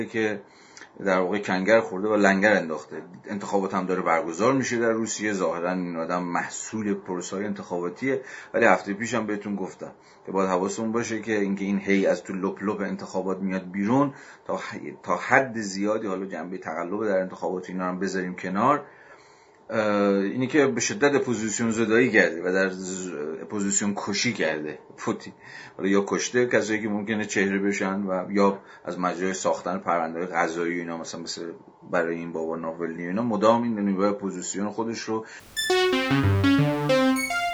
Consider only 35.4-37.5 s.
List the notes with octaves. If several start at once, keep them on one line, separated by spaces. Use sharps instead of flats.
A6
F#4
C4
C#3
G2
C#4
D3
C4
C#7
F5